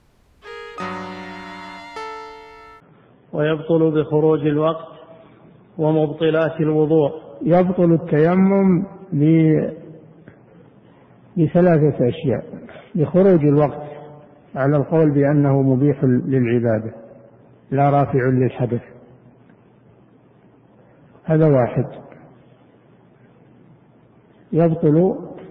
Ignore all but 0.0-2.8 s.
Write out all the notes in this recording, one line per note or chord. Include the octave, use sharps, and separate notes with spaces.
G#4 A#4
G2 F#3 D4 F5 A#5 D#6
A4